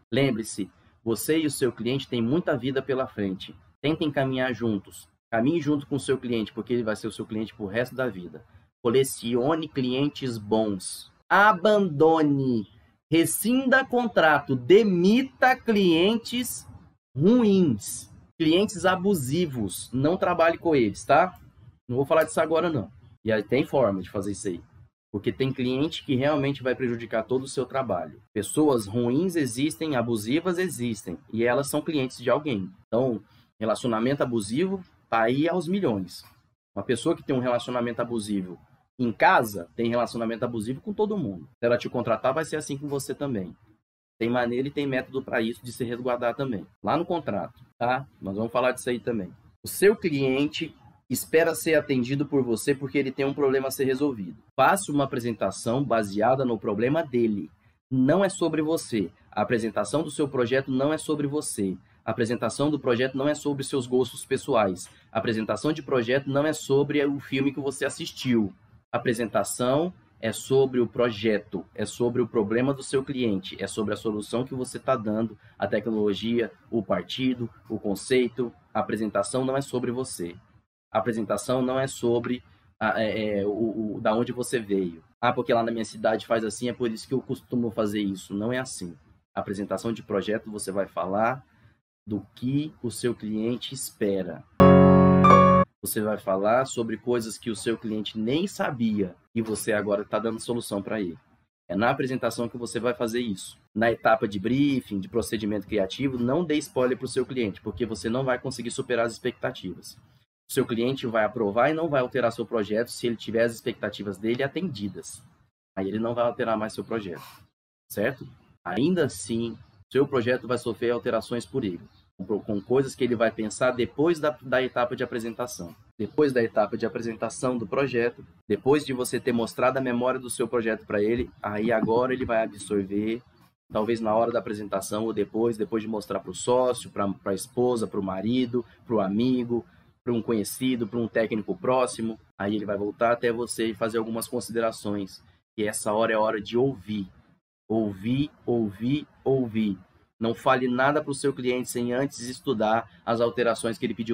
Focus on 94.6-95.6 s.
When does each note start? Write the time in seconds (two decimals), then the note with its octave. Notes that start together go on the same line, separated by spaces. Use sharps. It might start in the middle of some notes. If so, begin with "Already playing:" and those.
Already playing: F#2 C#3 F#3 C#5 C#6
95.24 D6
95.30 C#5 C#6